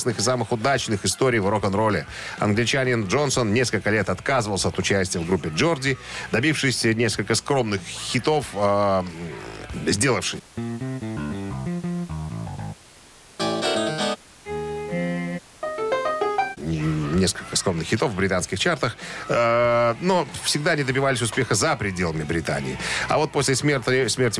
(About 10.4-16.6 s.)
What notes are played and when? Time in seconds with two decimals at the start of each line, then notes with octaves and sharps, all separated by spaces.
10.57 A#2
10.81 C3
11.02 A2
11.17 D2
11.31 G2
11.50 C2
11.66 F3
11.84 F3
12.09 D#2
12.30 A1
12.46 F#1
12.58 G#1
13.40 A1 G4 D5 G#5
13.62 C4 D4 E4 F#4 A4 A#4
13.74 A2 D#4
13.87 D#3
13.98 G#3 B3 D4 D#4 A4
14.46 D#2 G#4
14.89 F3 C4
15.63 D#5
15.78 A4
15.92 C5
16.05 D#5
16.21 G#4
16.38 G5